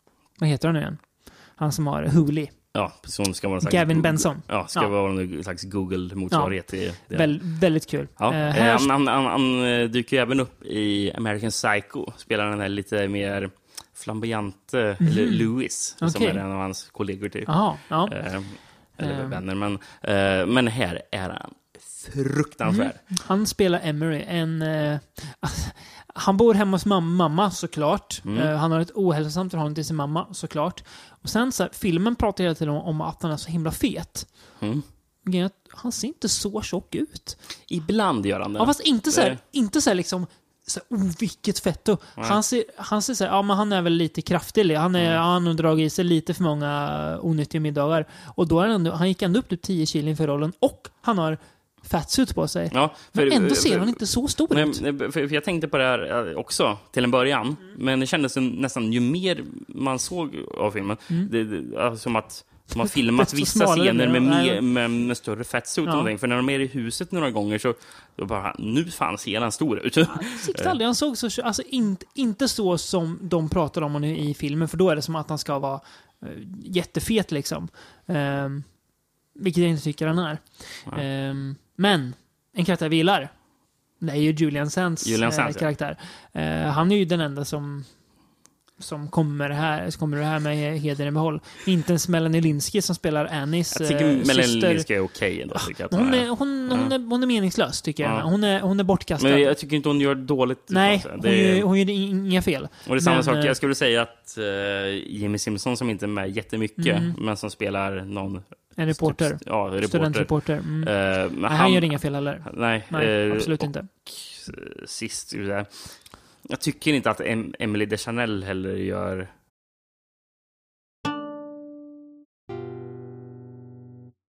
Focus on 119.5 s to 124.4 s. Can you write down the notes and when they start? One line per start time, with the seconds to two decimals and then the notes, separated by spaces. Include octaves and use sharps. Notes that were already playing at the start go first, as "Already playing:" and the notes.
121.05 D4
122.49 G2 B2 F4 G4